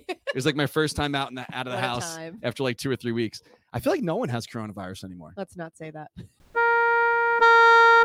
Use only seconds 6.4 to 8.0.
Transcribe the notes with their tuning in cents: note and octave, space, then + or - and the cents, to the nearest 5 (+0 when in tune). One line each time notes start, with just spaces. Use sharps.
A#4 +5
A#4 -15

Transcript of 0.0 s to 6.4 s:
it was like my first time out in the out of the house time. after like two or three weeks. I feel like no one has coronavirus anymore. Let's not say that.